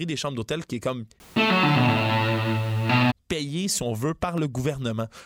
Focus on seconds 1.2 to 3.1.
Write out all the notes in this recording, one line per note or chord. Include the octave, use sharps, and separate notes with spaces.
A3
F#3
D3
B2
A2
B2